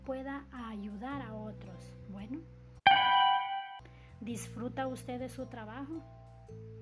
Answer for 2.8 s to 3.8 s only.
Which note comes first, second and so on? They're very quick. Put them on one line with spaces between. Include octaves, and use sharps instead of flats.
G5 F#5 B5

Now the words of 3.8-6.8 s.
¿disfruta usted de su trabajo?